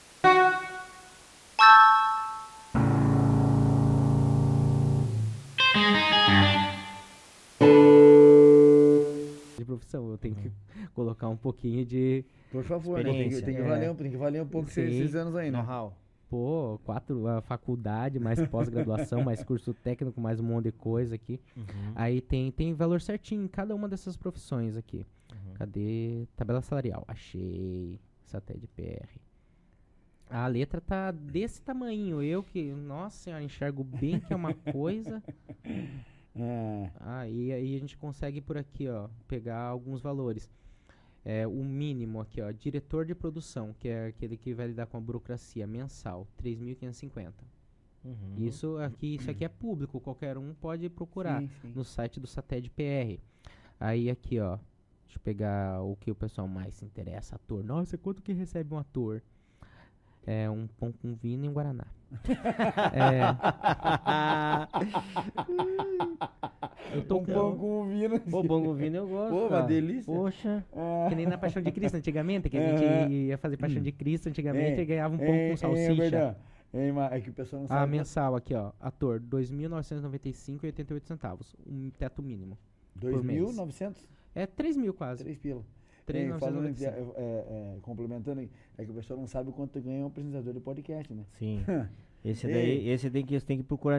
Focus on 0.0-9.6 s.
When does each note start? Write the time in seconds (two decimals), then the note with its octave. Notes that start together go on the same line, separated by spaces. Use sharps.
0.24 F#4
1.59 A5 C#6 E6 G6 A6
2.75 A2 C#3
5.60 C5
5.75 G#3
5.94 D#4
6.13 G#4
6.28 G2
6.42 D4
7.61 D3 A4 B4 D5 A5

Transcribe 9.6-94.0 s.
de profissão, eu tenho Uhum. que colocar um pouquinho de, Por favor, né? tem, que, tem, que É. valer, um- tem que valer um pouco Sim. esses anos aí, né? Know-how. pô, quatro, a faculdade, mais pós-graduação, mais curso técnico, mais um monte de coisa aqui. Uhum. Aí tem, tem valor certinho em cada uma dessas profissões aqui. Uhum. Cadê? Tabela salarial. Achei. Satélite PR. A letra tá desse tamanho. Eu que, nossa senhora, enxergo bem que é uma coisa. É. Aí, aí a gente consegue por aqui, ó, pegar alguns valores. É, o mínimo aqui, ó, diretor de produção, que é aquele que vai lidar com a burocracia mensal, 3.550. Uhum. Isso aqui, isso aqui é público, qualquer um pode procurar Sim, sim. no site do Satélite PR. Aí aqui, ó, deixa eu pegar o que o pessoal mais se interessa, ator. Nossa, quanto que recebe um ator? É um pão com vinho e um guaraná. é, eu tô Um com pão com vinho. Pô, bom vinho eu gosto. Pô, uma delícia. Poxa. É. que nem na Paixão de Cristo antigamente, que a gente ia fazer Paixão de Cristo antigamente É, e ganhava um pão é, com salsicha. É, verdade. É, mas é que o pessoal não A sabe. mensal aqui, ó. Ator, R$ 2.995,88 centavos. Um teto mínimo. por mês. 2.900? É 3 mil quase. 3 pila. 3.995. É, falando, é, é, complementando, é que o pessoal não sabe quanto ganha um apresentador de podcast, né? Sim. Esse Ei. daí, esse tem que, você tem que procurar